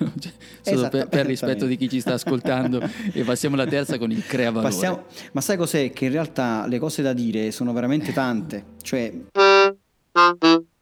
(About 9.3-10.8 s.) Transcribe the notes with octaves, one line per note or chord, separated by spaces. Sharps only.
G3
F3
E3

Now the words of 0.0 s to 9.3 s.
cioè, solo per, per, rispetto di chi ci sta ascoltando e passiamo alla terza con il crea valore. Passiamo, ma sai cos'è? Che in realtà le cose da dire sono veramente tante, cioè